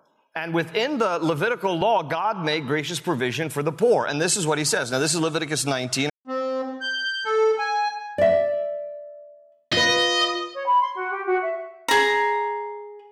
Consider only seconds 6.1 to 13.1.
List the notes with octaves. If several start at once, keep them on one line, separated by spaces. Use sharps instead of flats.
C4
G6
A4
G#5
D5 E5
F4 B4 D#5
C#5
B5
C6
F#4
G4
F#4
E5
G#4 A#5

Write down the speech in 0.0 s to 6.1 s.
And within the Levitical law, God made gracious provision for the poor. And this is what he says. Now, this is Leviticus 19.